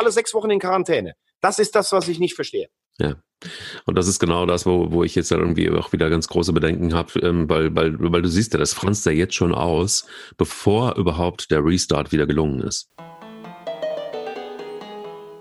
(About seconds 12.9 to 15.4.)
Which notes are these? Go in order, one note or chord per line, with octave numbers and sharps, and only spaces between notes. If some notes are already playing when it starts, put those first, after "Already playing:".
E3
A3
F3
D#3 E5
D#5
D#3
D5
B3 A4
G4
B3 G#4
D#3 G#4
G#3 G#4
E3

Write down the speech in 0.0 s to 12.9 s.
alle sechs Wochen in Quarantäne. Das ist das, was ich nicht verstehe. Ja. Und das ist genau das, wo, wo ich jetzt irgendwie auch wieder ganz große Bedenken habe, ähm, weil, weil, weil du siehst ja, das franzt ja jetzt schon aus, bevor überhaupt der Restart wieder gelungen ist.